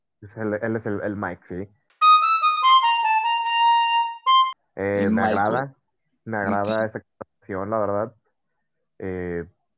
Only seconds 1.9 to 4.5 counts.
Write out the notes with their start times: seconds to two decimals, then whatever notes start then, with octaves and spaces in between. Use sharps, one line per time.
2.02 D#6
2.22 E6
2.42 D#6
2.63 C6
2.83 A#5
3.03 A5
3.23 A#5
3.44 A#5
4.26 C6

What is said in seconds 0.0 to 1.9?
Es el- él es el, el Mike, sí.